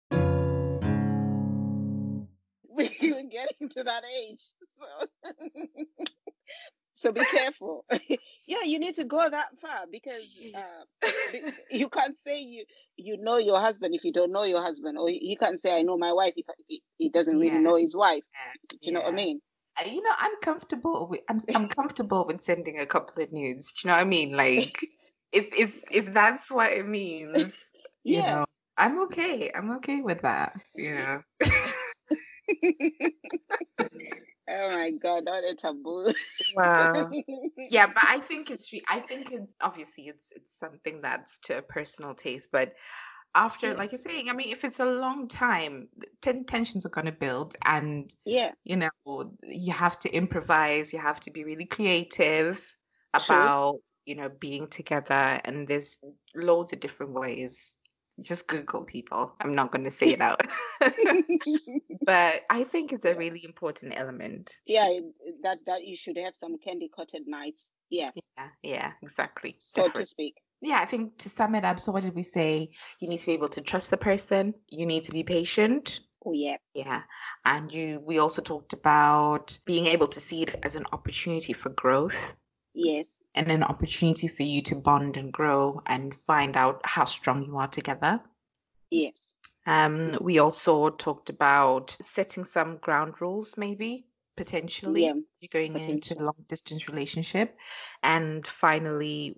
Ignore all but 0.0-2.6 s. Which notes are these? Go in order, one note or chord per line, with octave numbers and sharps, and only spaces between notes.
F2 C#3 F4 B4 C#5
G#2 C#3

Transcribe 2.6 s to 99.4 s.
we we're getting to that age. So so be careful. yeah, you need to go that far because uh, you can't say you you know your husband if you don't know your husband, or he can't say I know my wife if he, he doesn't really yeah. know his wife. Do you yeah. know what I mean? You know, I'm comfortable with I'm, I'm comfortable with sending a couple of nudes. Do you know what I mean? Like if if if that's what it means, yeah. you know, I'm okay. I'm okay with that. You know. oh my god, not a taboo. wow. Yeah, but I think it's I think it's obviously it's it's something that's to a personal taste, but after yeah. like you're saying i mean if it's a long time ten- tensions are going to build and yeah. you know you have to improvise you have to be really creative about True. you know being together and there's loads of different ways. Just google people i'm not going to say it out. But i think it's a really important element. Yeah that that you should have some candy coated nights. Yeah. Yeah yeah exactly so Definitely. to speak yeah, I think to sum it up, so what did we say? You need to be able to trust the person. You need to be patient. Oh yeah. Yeah. And you we also talked about being able to see it as an opportunity for growth. Yes. And an opportunity for you to bond and grow and find out how strong you are together. Yes. Um, we also talked about setting some ground rules, maybe potentially yeah, you're going into a long distance relationship. And finally